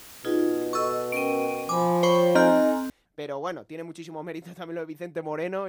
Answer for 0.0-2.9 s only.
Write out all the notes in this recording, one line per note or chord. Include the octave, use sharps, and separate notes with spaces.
B2 D#4 F4 G#4
F#4 A4 D#5 C#6 E6
C#4 A#4 G5 D7 D#7
F3 G#5 B5 D6
C5 C#5 G5 B5 C#6
C4 D#4 A4 G#5 A#5 F6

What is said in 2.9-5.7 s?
Pero bueno, tiene muchísimo mérito también lo de Vicente Moreno.